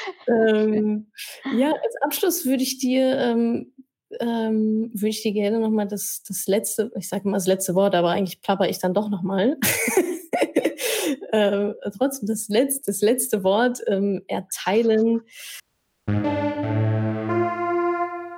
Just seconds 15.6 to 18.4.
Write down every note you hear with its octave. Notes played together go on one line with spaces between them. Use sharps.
G#2
D4
A2
F4